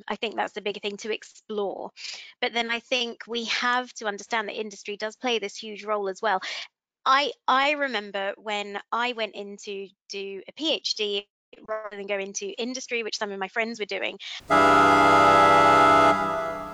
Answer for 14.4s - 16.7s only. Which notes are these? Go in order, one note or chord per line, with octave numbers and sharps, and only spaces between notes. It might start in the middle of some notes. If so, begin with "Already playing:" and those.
G2 E3 D4 G#4 E5 F5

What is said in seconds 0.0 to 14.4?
I think that's the bigger thing to explore. But then I think we have to understand that industry does play this huge role as well. I I remember when I went in to do a PhD rather than go into industry, which some of my friends were doing.